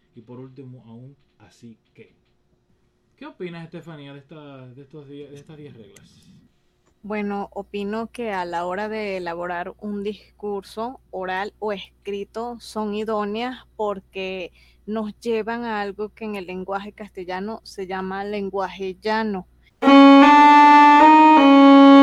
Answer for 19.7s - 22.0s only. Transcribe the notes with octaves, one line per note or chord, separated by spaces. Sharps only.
C#4
D4
D#4
C#4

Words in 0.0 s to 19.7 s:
y por último a un así que. ¿Qué opinas, Estefanía, de, de, estos de estas 10 reglas? Bueno, opino que a la hora de elaborar un discurso oral o escrito son idóneas porque nos llevan a algo que en el lenguaje castellano se llama lenguaje llano.